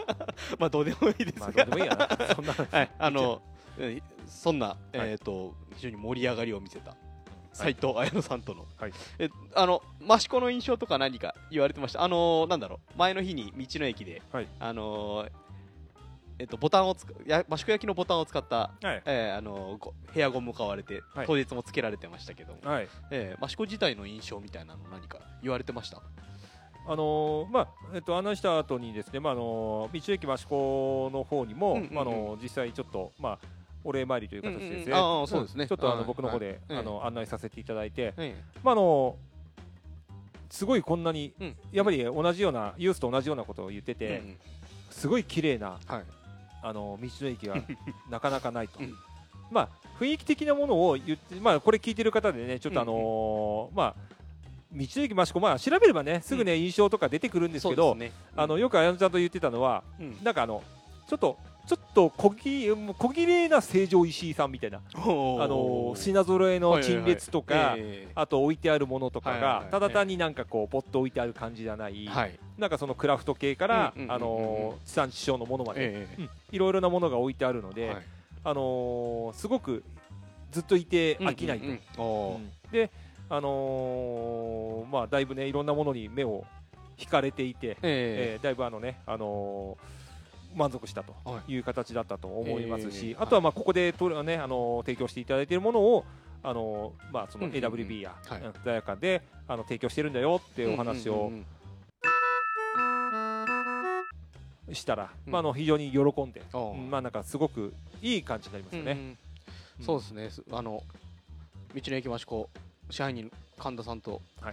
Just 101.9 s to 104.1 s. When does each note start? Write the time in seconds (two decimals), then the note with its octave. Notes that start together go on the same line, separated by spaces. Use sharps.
102.03 B4 E6 A6 E7
102.22 B4
102.57 A4
102.75 B3 E6 A6 E7
103.11 A3
103.47 B3 E6 A6 E7
103.65 B3
103.83 F#4